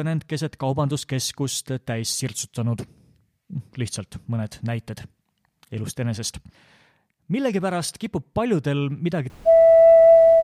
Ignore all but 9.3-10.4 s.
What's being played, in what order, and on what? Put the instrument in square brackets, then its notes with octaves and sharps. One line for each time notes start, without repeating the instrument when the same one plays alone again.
[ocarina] E5